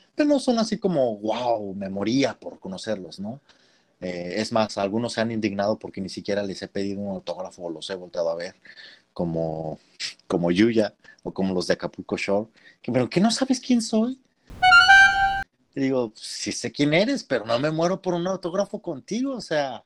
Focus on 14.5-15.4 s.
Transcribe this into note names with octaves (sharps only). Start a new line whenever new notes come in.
F#5
F6
F#6
G5